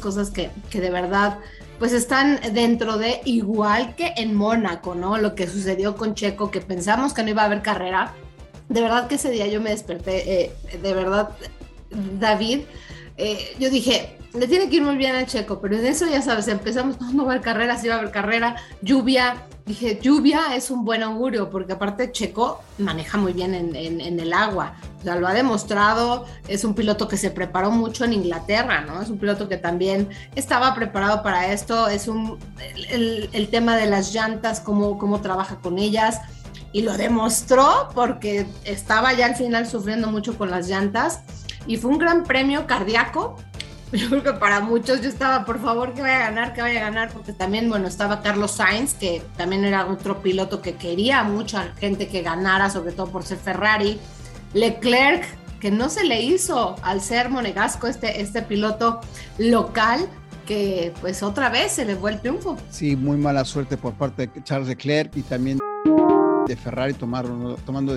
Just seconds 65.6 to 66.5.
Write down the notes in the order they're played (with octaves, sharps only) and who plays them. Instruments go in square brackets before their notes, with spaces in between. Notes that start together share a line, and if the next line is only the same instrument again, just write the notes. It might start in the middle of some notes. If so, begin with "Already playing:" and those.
Already playing: [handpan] G#4
D#4
F4
G4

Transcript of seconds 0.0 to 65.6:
cosas que, que de verdad pues están dentro de igual que en Mónaco, ¿no? Lo que sucedió con Checo, que pensamos que no iba a haber carrera, de verdad que ese día yo me desperté, eh, de verdad, David, eh, yo dije, le tiene que ir muy bien a Checo, pero en eso ya sabes, empezamos, no, no va a haber carrera, sí va a haber carrera, lluvia, dije, lluvia es un buen augurio, porque aparte Checo maneja muy bien en, el agua, o sea, lo ha demostrado, es un piloto que se preparó mucho en Inglaterra, ¿no? Es un piloto que también estaba preparado para esto, es un, el, tema de las llantas, cómo, cómo trabaja con ellas, y lo demostró porque estaba ya al final sufriendo mucho con las llantas y fue un gran premio cardíaco. Yo creo que para muchos yo estaba, por favor, que vaya a ganar, que vaya a ganar, porque también, bueno, estaba Carlos Sainz, que también era otro piloto que quería mucha gente que ganara, sobre todo por ser Ferrari. Leclerc, que no se le hizo al ser monegasco este, este piloto local, que pues otra vez se le fue el triunfo. Sí, muy mala suerte por parte de Charles Leclerc y también